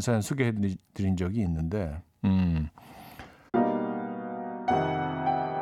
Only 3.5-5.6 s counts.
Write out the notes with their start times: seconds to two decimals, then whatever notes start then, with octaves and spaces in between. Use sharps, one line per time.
3.54 B2 G3 A#3 D#4 F5
4.68 F2 C3 D#3 F#5
5.26 G5